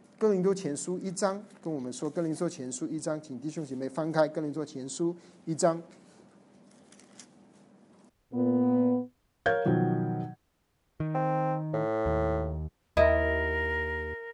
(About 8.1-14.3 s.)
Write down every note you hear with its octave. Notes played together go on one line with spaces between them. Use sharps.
A#2 B3
A#4 C#5 F5 G6 G#6
B2 D#3 F3 F#3
D#3
C4
A2
D#2
D#2 E4 A#4 D#5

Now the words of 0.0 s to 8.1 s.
哥林多前书一章跟我们说，哥林多前书一章，请弟兄姐妹翻开哥林多前书一章